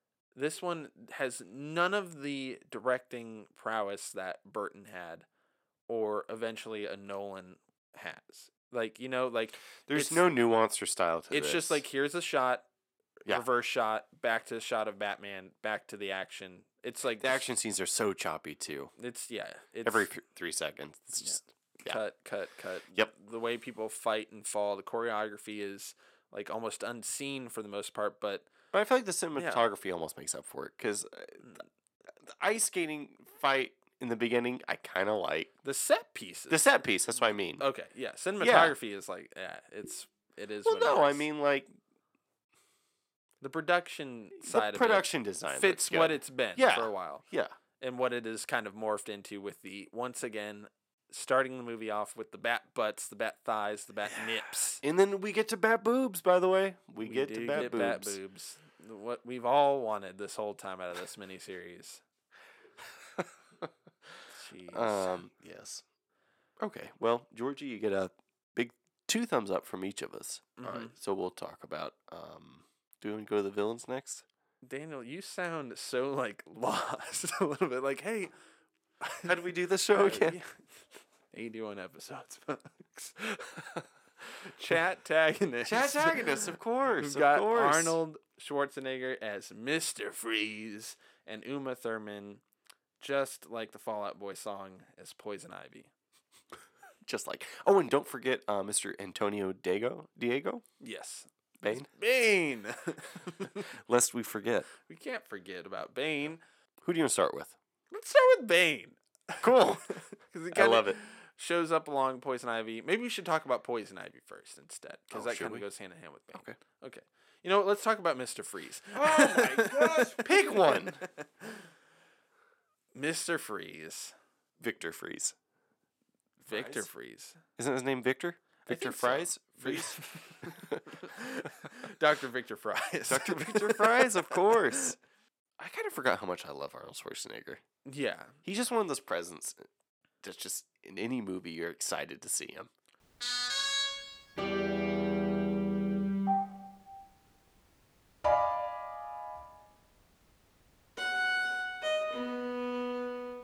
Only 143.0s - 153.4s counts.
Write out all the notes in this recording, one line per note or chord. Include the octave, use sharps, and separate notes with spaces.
B3
C#5
E2 G3 G4 D5
G5
D5 D#5 F5 G#5 B5 D6
F#5
D#5
B3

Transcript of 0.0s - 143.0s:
This one has none of the directing prowess that Burton had or eventually a Nolan has. Like, you know, like There's no nuance or style to it. it's this. just like here's a shot, Yeah. reverse shot, back to the shot of Batman, back to the action. It's like the action scenes are so choppy too. It's yeah. It's Every three seconds, it's Yeah. just yeah. cut, cut, cut. Yep. The way people fight and fall, the choreography is like almost unseen for the most part, but But I feel like the cinematography almost makes up for it because Mm. the ice skating fight in the beginning, I kind of like the set pieces. the set piece. That's what I mean. Okay, yeah. Cinematography is like yeah, it's it is. well, no, I mean like the production side the production of design fits what it's been Yeah. for a while. Yeah, and what it is kind of morphed into with the once again starting the movie off with the bat butts, the bat thighs, the bat nips. and then we get to bat boobs. By the way, we, get do to bat get boobs. bat boobs. What we've all wanted this whole time out of this miniseries. Jeez. Um, yes. Okay. Well, Georgie, you get a big two thumbs up from each of us. All right. Mhm. So we'll talk about. Um, do you want to go to the villains next? Daniel, you sound so like lost a little bit. Like, hey, How do we do the show again? 81 episodes, folks. Chat tagonist. Chatagonists, of course. We've of got course. Arnold Schwarzenegger as Mr. Freeze and Uma Thurman, just like the Fall Out Boy song, as Poison Ivy. Just like. Oh, and don't forget uh, Mr. Antonio Diego. Diego Yes. Bane. Bane. Lest we forget. we can't forget about Bane. Who do you want to start with? Let's start with Bane. Cool. Because I love it. Shows up along Poison Ivy. Maybe we should talk about Poison Ivy first instead, because Oh, that kind of goes hand in hand with Bane. Okay. Okay. You know what? Let's talk about Mr. Freeze. Oh my gosh! Pick one. Mr. Freeze. Victor Freeze. Victor Freeze. Isn't his name Victor? Victor. Fries? Freeze? Dr. Victor Fries. Dr. Victor Fries, of course. I kind of forgot how much I love Arnold Schwarzenegger. Yeah. He's just one of those presents that's just in any movie you're excited to see him.